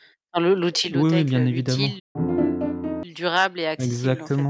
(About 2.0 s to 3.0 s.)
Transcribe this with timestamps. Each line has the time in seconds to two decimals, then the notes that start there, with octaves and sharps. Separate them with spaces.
2.15 F2 D3
2.28 F4
2.38 D4 E4
2.61 D4
2.84 D#4